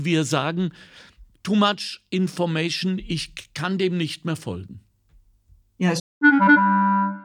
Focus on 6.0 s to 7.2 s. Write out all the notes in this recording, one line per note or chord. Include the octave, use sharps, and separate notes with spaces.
D4
C#4
G3
D4
G3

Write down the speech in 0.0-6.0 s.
wir sagen, too much information, ich kann dem nicht mehr folgen? Ja, es